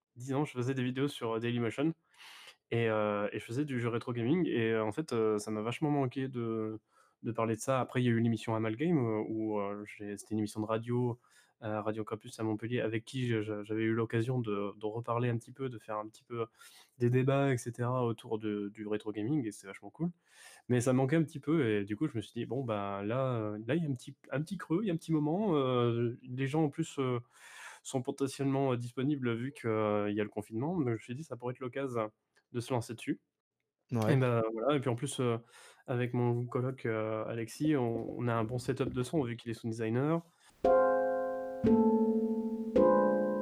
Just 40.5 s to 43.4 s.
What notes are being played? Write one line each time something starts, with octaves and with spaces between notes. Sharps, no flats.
C4 G#4 C5 F5 F#5
A3 A#3 C#4 A4
G#3 D4 F4 G#4 B4 C5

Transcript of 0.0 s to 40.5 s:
10 ans, je faisais des vidéos sur, heu, Dailymotion et et je faisais du jeu rétro gaming et en fait, ça m'a vachement manqué de de parler de ça. Après, il y a eu l'émission Amalgame, où, c'était une émission de radio, heu, Radio Campus à Montpellier, avec qui j'avais eu l'occasion de de reparler un petit peu, de faire un petit peu des débats et cetera autour de du rétro gaming et c'est vachement cool. Mais ça manquait un petit peu et du coup, je me suis dit: «Bon, ben, là, là, il y a un petit un petit creux, il y a un petit moment, heu, les gens en plus, heu, sont potentiellement, heu, disponibles vu qu'il y a le confinement». Donc je me suis dit: «Ça pourrait être l'occasion de se lancer dessus» et bah, voilà et puis en plus, avec mon coloc, heu, Alexis, on on a un bon setup de son vu qu'il est sound designer.